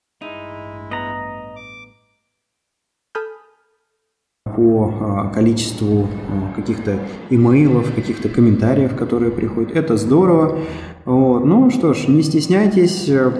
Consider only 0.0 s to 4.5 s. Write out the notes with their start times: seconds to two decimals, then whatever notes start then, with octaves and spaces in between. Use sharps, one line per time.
0.22 A1 G2 G#3 D#4 E4
0.91 B3 D#5 A#5
1.56 D6
3.15 A4 G#5 B5 D#6 F6 G6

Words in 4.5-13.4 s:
по а, количеству а, каких-то имейлов, каких-то комментариев, которые приходят. Это здорово. Вот. Ну что ж, не стесняйтесь,